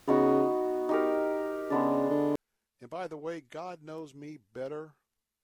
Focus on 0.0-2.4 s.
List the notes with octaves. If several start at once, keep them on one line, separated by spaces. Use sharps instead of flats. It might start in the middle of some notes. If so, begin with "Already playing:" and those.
C#3 B3 D#4 F#4
D#4 G4 A#4
C#3 G#3 B3 D4
D3